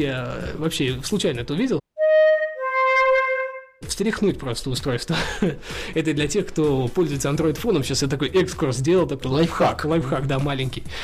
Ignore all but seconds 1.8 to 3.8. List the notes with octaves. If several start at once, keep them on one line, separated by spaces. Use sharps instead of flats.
D#5
C5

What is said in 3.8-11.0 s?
Встряхнуть просто устройство. это для тех, кто пользуется Android-фоном. Сейчас я такой экскурс сделал, такой лайфхак. Лайфхак, да, маленький.